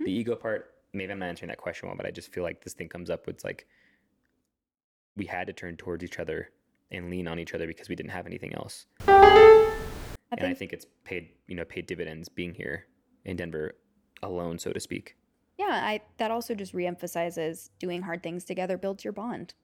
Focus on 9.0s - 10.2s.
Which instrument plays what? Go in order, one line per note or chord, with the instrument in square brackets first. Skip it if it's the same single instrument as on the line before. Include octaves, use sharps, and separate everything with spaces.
[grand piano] G4
G#4
A4